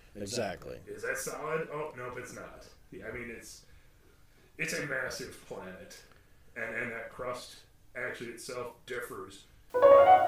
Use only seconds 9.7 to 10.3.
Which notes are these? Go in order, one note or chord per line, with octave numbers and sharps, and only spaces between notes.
B4
C#5
D#5
F5
F#5